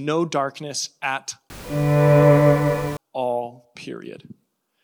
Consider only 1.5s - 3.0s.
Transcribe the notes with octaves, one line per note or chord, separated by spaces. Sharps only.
D3 B4 D5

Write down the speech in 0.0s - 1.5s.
no darkness at